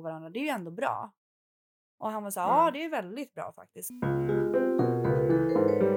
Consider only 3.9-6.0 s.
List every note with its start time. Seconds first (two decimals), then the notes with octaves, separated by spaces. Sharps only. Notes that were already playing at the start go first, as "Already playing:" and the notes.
Already playing: B3
4.02 C#2 F4
4.28 G#3 F4 G4
4.54 C4
4.78 B2 G#4 A#4
5.04 C#2 A4 B4
5.29 E3 A4 B4
5.49 A#4 C5
5.55 G#2
5.68 B4 C#5
5.81 G3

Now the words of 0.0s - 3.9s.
varandra. Det är ju ändå bra. Och han var så här, ja Mm. det är väldigt bra faktiskt.